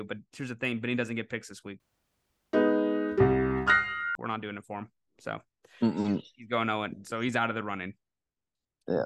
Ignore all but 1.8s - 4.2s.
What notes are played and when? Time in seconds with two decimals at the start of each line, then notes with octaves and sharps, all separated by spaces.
2.53 G#3 B3 D#4
3.17 C2 G3
3.67 D#6 F6 F#6 A#6 C7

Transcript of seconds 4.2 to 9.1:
We're not doing it for him. So Mm-mm. he's going 0 and so he's out of the running. Yeah.